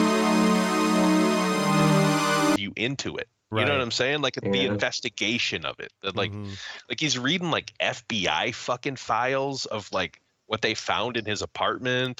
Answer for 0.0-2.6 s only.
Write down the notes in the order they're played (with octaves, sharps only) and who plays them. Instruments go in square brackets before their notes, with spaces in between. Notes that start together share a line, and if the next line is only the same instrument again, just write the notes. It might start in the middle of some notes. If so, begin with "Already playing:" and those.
Already playing: [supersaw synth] F#3 A3 D#4 C6 D#6
D#3 G3 D4 C6 D#6
D6 F#6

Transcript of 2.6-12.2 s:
you into it you know what i'm saying? Like the investigation of it. That like Mhm. like he's reading like fbi fucking files of like what they found in his apartment